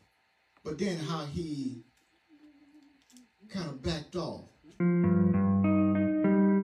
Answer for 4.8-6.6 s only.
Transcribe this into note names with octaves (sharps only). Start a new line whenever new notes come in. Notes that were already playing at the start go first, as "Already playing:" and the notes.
Already playing: F3
G2
G2
D#4
D#4
G3